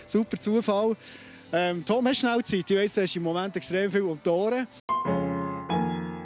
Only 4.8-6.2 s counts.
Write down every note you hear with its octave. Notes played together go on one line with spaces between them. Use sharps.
C6
F2 C#3 G#3 C#4
F2 D#3 A#3 G#5